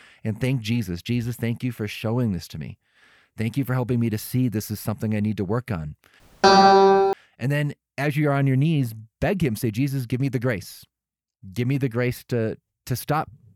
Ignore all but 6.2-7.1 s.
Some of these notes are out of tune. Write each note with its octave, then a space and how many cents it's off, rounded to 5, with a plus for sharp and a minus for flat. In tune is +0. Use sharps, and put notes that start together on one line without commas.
G3 -15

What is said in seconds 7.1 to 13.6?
And then as you're on your knees, beg him, say, Jesus, give me the grace. Give me the grace to to stop